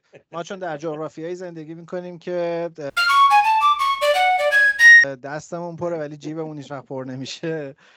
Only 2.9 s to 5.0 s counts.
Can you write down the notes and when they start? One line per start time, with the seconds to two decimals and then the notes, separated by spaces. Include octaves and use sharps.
2.97 F6
3.09 C#6
3.31 G#5
3.44 A5
3.61 D6
3.79 C#6
4.02 D5
4.15 F#5
4.39 D5
4.52 G#6
4.79 A#6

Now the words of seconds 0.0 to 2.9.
ما چون در جغرافیایی زندگی می‌کنیم که